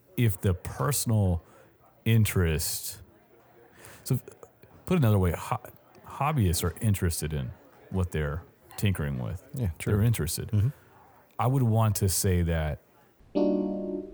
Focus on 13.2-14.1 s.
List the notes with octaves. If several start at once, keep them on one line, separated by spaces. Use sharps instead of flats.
G3 A#3 D4 D#4 F4 F#4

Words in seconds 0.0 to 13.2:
if the personal interest. So, put another way, ho- hobbyists are interested in what they're tinkering with. Yeah, true. They're interested. I would want to say that